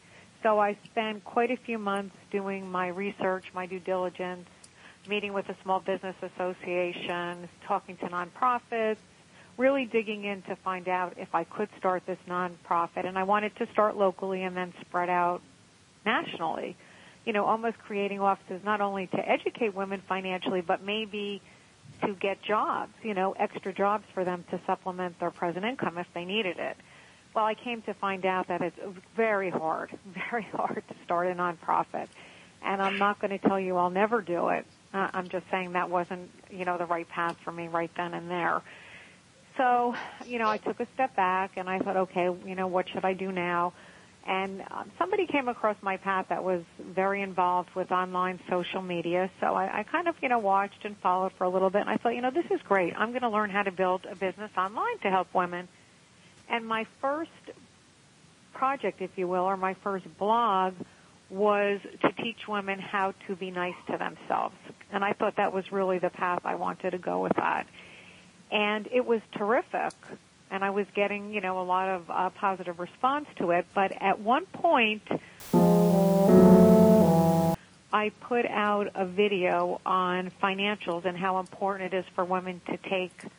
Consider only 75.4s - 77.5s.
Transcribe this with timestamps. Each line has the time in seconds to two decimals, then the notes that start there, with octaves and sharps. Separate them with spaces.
75.53 F3 G#3
75.91 G3
76.27 F#3 A3
76.37 F3
76.44 F#3
77.02 E3